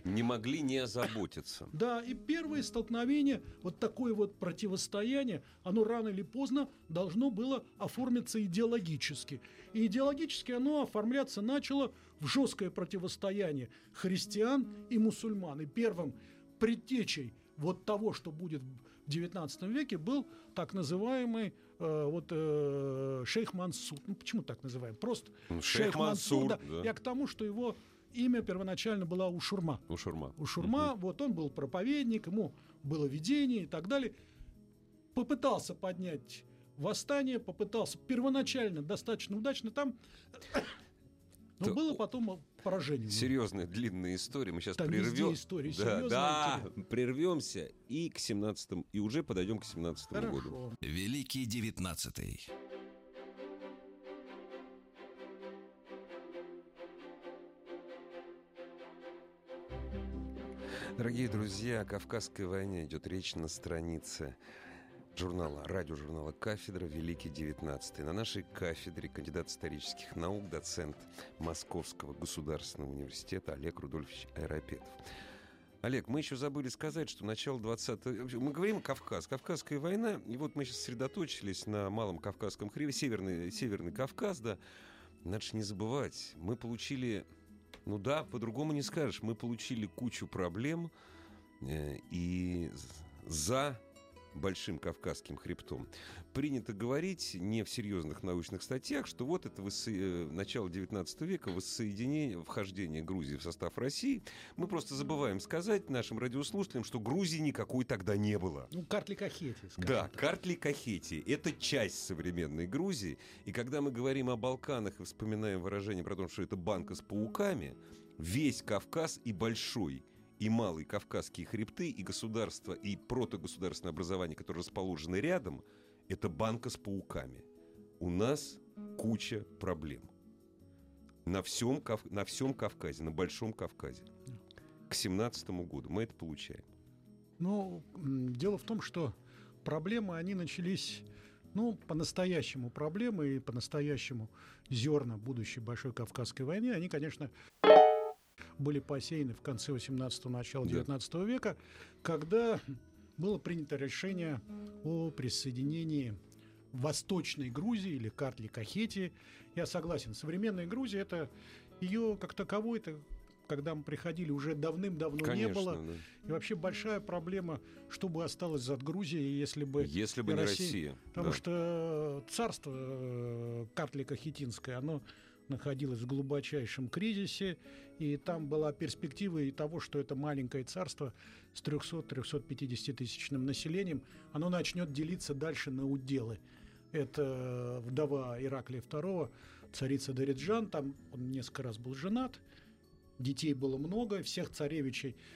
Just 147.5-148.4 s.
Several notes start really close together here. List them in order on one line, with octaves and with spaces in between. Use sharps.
G#4 A4 D#5 A5 F#5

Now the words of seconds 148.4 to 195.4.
были посеяны в конце 18-го, начала 19 да. века, когда было принято решение о присоединении Восточной Грузии или Картли Кахетии. Я согласен, современная Грузия это ее как таковой, это когда мы приходили, уже давным-давно Конечно, не было. Да. И вообще большая проблема, что бы осталось от Грузии, если бы, если бы не Россия. Россия. Потому да. что царство э, Картлика Хитинское, оно находилось в глубочайшем кризисе, и там была перспектива и того, что это маленькое царство с 300-350 тысячным населением, оно начнет делиться дальше на уделы. Это вдова Ираклия II, царица Дариджан, там он несколько раз был женат, детей было много, всех царевичей